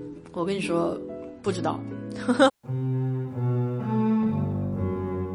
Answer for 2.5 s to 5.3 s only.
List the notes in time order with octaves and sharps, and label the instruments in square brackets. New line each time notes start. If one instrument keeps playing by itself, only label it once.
[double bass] C3
B2
A3
G1
F#2